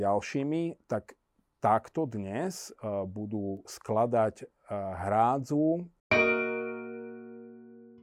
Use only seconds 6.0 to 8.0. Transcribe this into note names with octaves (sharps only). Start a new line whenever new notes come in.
A#3 F#4 A#4 D#5 D7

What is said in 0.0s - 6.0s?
ďalšími, tak takto dnes e, budú skladať e, hrádzu